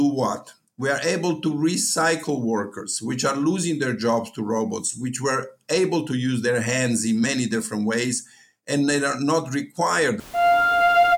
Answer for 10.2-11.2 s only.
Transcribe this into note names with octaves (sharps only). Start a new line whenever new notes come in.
F5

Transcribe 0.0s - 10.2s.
what? We are able to recycle workers, which are losing their jobs to robots, which were able to use their hands in many different ways, and they are not required